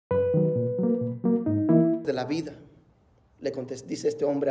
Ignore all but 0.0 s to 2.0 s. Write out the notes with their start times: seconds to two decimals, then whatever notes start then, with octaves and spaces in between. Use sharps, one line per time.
0.11 F#2 B4
0.34 D#3 F#3
0.56 A#2
0.79 F#3 A#3
1.01 A#2
1.24 F#3 A#3
1.46 G#2 D#4
1.69 E3 A#3 E4